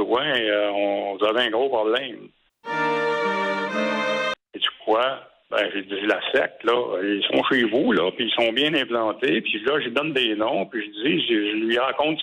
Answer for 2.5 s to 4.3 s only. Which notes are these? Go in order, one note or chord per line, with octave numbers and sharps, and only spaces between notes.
D#3 A#3 D4 A#4 D5
D#3 G3 D4
D#3 A3 D4 C5 D#5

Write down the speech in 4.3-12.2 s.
Et tu quoi? Ben, j'ai dit, la secte, là, ils sont chez vous, là, puis ils sont bien implantés. Puis là, je lui donne des noms, puis je dis, je, je lui raconte ce